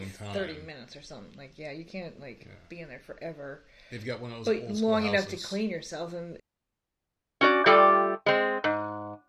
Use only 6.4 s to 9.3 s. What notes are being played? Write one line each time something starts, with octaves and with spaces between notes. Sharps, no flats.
C#4 F#4 D5
G3 A3 F4 G4 A4 D5
G#3 C4
G#2